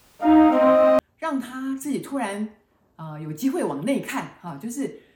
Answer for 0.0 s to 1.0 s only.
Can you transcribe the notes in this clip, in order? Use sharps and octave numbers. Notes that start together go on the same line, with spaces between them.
D#4 F5
C4 D#5